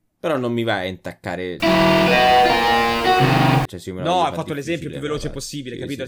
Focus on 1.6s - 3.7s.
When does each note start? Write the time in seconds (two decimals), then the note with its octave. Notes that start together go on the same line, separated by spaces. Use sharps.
1.63 F#3 E4
2.07 B4 D#5
2.46 F4 A#4
3.06 F#4
3.20 C3 D#3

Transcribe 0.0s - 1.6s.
Però non mi vai a intaccare.